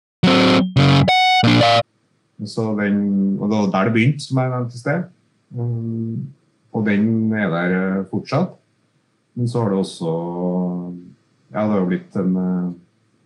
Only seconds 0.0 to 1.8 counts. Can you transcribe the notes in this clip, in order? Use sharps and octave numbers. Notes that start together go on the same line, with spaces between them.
F#3 C4
F#2 C#3
F#5
A#2 D4
D5 F5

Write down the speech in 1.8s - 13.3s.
Så den, og Det var der det begynte, som jeg nevnte i sted. Og den er der fortsatt. Men så har det også Ja, det har jo blitt en